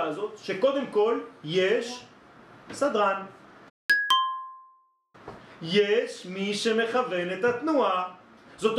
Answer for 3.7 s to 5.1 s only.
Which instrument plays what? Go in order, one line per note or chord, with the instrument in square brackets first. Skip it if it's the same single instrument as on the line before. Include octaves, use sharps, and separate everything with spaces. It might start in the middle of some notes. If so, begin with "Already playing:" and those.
[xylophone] G#6
C6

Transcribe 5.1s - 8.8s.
יש מי שמכוון את התנועה. זאת